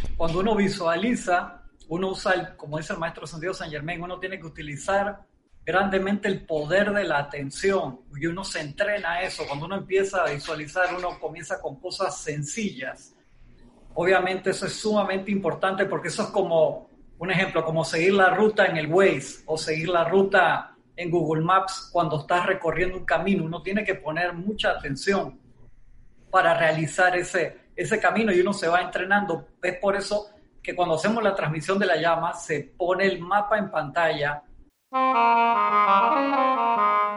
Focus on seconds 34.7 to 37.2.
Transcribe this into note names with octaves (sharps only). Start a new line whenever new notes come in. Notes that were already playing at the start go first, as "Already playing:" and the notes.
C4
A#3
A#3
G#3
G#3
G3
A#3
D#4
C#4
C#4
C4
A#3
G#3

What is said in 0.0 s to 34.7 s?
Cuando uno visualiza, uno usa, como dice el maestro Santiago San Germain, uno tiene que utilizar grandemente el poder de la atención y uno se entrena a eso. Cuando uno empieza a visualizar, uno comienza con cosas sencillas. Obviamente eso es sumamente importante porque eso es como, un ejemplo, como seguir la ruta en el Waze o seguir la ruta en Google Maps cuando estás recorriendo un camino. Uno tiene que poner mucha atención para realizar ese, ese camino y uno se va entrenando. Es por eso que cuando hacemos la transmisión de la llama se pone el mapa en pantalla